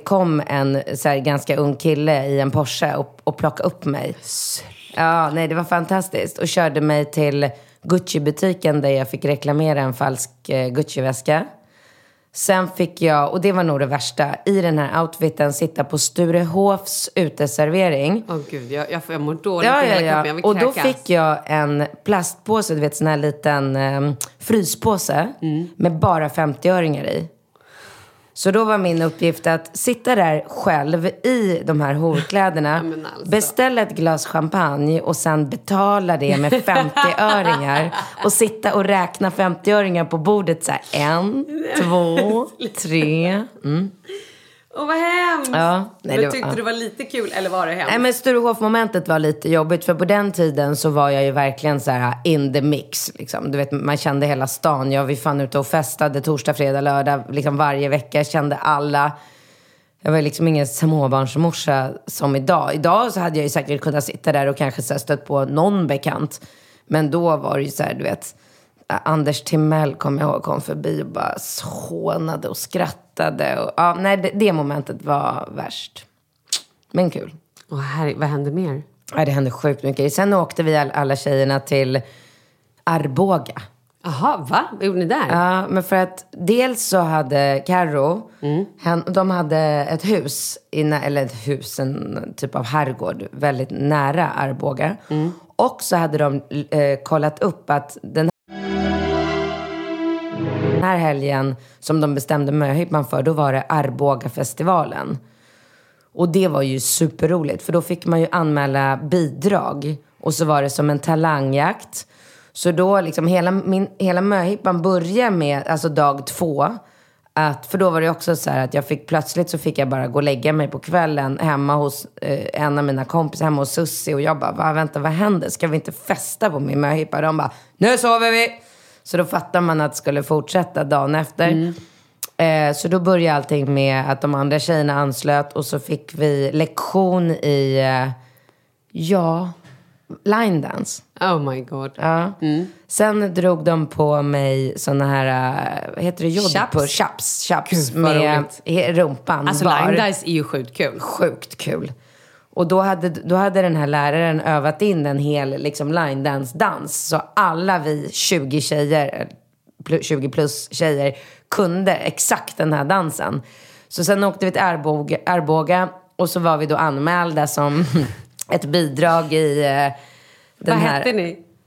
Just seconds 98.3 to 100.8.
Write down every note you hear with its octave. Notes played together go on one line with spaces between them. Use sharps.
D#2 G3 E4 F#5 G#6
G4 E5 F5 B5 C6
E4
G#2 C3 D#3 E3 G#3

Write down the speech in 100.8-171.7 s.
här helgen som de bestämde möhippan för, då var det Arboga-festivalen. Och det var ju superroligt, för då fick man ju anmäla bidrag. Och så var det som en talangjakt. Så då liksom hela, min, hela möhippan började med, alltså dag två. Att, för då var det också så här att jag fick, plötsligt så fick jag bara gå och lägga mig på kvällen hemma hos eh, en av mina kompisar, hemma hos Sussi. Och jag bara, Va, vänta vad händer? Ska vi inte festa på min möhippa? De bara, nu sover vi! Så då fattar man att det skulle fortsätta dagen efter. Eh, så då började allting med att de andra tjejerna anslöt och så fick vi lektion i, eh, ja, line dance. Oh my god. Ja. Sen drog de på mig såna här, eh, vad heter det, jodhpur? Chaps. Chaps. Chaps Gud, med roligt. rumpan Alltså var. line dice är ju sjukt kul. Sjukt kul. Och då hade, då hade den här läraren övat in en hel liksom, line dance dans Så alla vi 20 tjejer, pl- 20 plus tjejer, kunde exakt den här dansen. Så sen åkte vi till Arboga, Arboga och så var vi då anmälda som ett bidrag i eh, den Vad här... hette ni?